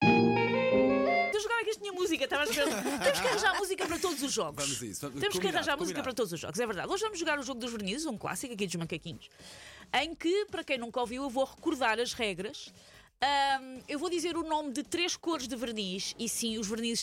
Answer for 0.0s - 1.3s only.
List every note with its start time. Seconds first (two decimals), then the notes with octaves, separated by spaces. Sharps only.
0.02 A#2 F3 A#3 E4 G4 G#5
0.36 A#4
0.47 A#4
0.54 C5
0.72 G#3 C4 G4 C5
0.89 C#5
1.07 F5